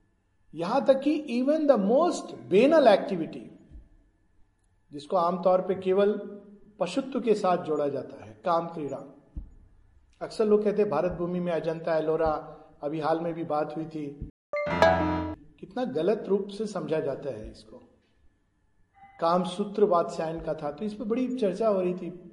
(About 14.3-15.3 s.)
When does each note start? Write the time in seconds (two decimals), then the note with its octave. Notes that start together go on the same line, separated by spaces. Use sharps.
14.53 D5 C7
14.66 C2 F2
14.82 E4 F#5 G#5
15.00 D#4